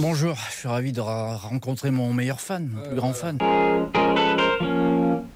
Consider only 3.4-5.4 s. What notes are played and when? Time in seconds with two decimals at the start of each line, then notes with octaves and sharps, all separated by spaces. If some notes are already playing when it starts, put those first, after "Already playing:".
Already playing: F3 G#3 C#4 G#4 A#4
3.95 F3 G#3 C#4 G#4 A#4
4.16 A4 B4
4.38 A#4 C5
4.60 F3 A#3 C#4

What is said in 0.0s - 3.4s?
Bonjour. Je suis ravi de rencontrer mon meilleur fan, mon plus grand fan.